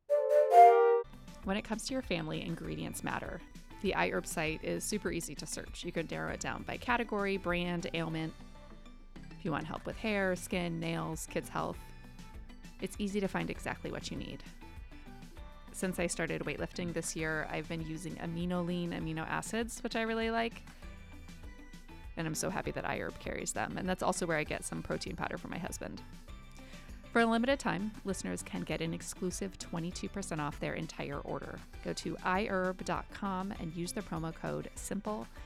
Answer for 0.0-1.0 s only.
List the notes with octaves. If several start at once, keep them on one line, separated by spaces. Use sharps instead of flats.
A4 C5 D5
D5
G4 A#4 F5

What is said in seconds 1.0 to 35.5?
When it comes to your family, ingredients matter. The iHerb site is super easy to search. You can narrow it down by category, brand, ailment. If you want help with hair, skin, nails, kids' health, it's easy to find exactly what you need. Since I started weightlifting this year, I've been using AminoLean amino acids, which I really like. And I'm so happy that iHerb carries them. And that's also where I get some protein powder for my husband. For a limited time, listeners can get an exclusive 22% off their entire order. Go to iherb.com and use the promo code SIMPLE